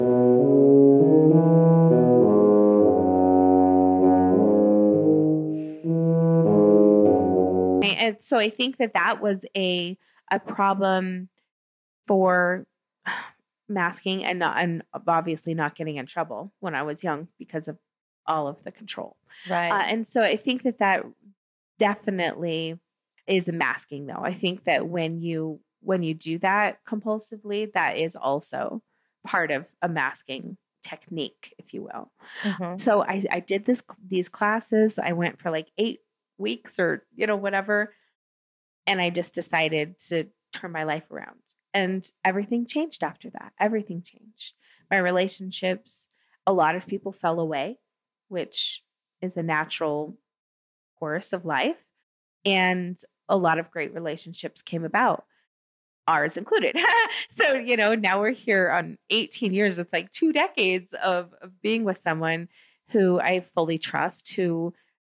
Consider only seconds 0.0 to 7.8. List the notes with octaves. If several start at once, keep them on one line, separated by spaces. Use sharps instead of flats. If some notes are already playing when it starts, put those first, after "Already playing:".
Already playing: B2
C#3
D#3
E3
B2
G#2
F#2
F#2
G#2
D#3
E3
G#2
F#2
F#2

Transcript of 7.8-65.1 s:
I and so I think that that was a a problem for masking and not and obviously not getting in trouble when I was young because of all of the control. Right. Uh, and so I think that that definitely is a masking though. I think that when you when you do that compulsively, that is also part of a masking technique, if you will. Mm-hmm. So I, I did this these classes. I went for like eight weeks or you know whatever, and I just decided to turn my life around. And everything changed after that. Everything changed. My relationships, a lot of people fell away, which is a natural course of life. And a lot of great relationships came about ours included. so, you know, now we're here on 18 years. It's like two decades of, of being with someone who I fully trust, who